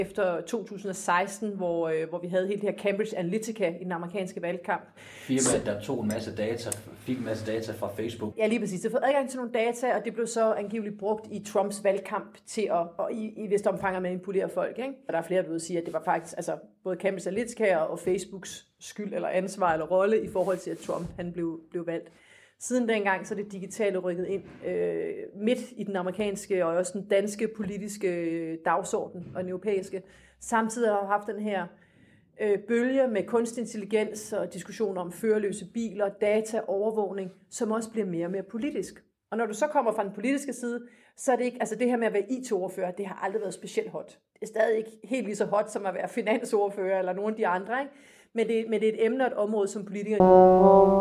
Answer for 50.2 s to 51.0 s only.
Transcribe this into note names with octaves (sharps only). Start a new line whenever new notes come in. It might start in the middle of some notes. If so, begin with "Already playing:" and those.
Already playing: F#3
G3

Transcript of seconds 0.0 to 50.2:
efter 2016, hvor, øh, hvor vi havde hele det her Cambridge Analytica i den amerikanske valgkamp. Firmaet, der tog en masse data, fik en masse data fra Facebook. Ja, lige præcis. Det fik adgang til nogle data, og det blev så angiveligt brugt i Trumps valgkamp til at, og i, i vist omfang at manipulere folk. Ikke? Og der er flere, der vil sige, at det var faktisk altså, både Cambridge Analytica og Facebooks skyld eller ansvar eller rolle i forhold til, at Trump han blev, blev valgt. Siden dengang så er det digitale rykket ind øh, midt i den amerikanske og også den danske politiske øh, dagsorden og den europæiske. Samtidig har vi haft den her øh, bølge med kunstig intelligens og diskussioner om førerløse biler, data, overvågning, som også bliver mere og mere politisk. Og når du så kommer fra den politiske side, så er det ikke, altså det her med at være IT-ordfører, det har aldrig været specielt hot. Det er stadig ikke helt lige så hot som at være finansordfører eller nogen af de andre, ikke? Men, det, men det er et emne og et område, som politikere